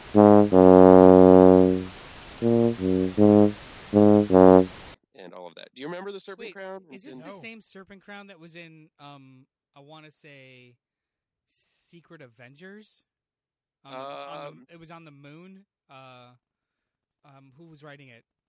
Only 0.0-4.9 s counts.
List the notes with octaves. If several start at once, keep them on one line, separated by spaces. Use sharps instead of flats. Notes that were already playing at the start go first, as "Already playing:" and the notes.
G#2
F#2
A#2
F#2
G#2
G#2
F#2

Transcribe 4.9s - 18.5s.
and all of that. Do you remember the Serpent Wait, Crown? Is this In- the No. same Serpent Crown that was in? Um, I want to say Secret Avengers. On the- on Um, the- it was on the moon. Uh, um, who was writing it?